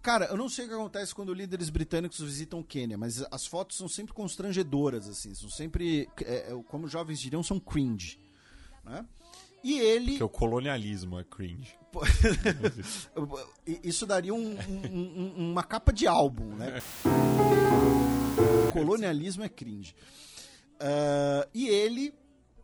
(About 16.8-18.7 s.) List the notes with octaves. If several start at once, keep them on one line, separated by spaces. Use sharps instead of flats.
D2 C3 E3
G#4
G4
G#4
C#2 B2
C2 A#2 A4